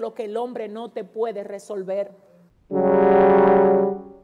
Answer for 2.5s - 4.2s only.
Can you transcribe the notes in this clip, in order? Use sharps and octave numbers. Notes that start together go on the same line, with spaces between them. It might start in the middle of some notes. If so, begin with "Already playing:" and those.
C#3 F#3 G3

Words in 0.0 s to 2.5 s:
lo que el hombre no te puede resolver.